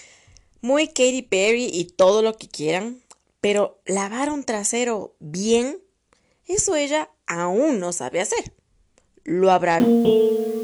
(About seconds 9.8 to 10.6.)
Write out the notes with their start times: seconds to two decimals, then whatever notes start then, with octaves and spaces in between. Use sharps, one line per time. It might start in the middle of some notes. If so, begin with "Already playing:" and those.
Already playing: A#3
10.05 A3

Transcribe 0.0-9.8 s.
Muy Katy Perry y todo lo que quieran, pero lavar un trasero bien, eso ella aún no sabe hacer. Lo habrá